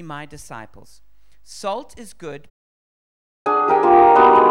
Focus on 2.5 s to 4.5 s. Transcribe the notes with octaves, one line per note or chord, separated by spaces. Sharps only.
D4 G#4 F#5 G#5
G4 A#4 G5 G#5
A#3 F4
A#5
G3 B3 D#4 F#4
G#3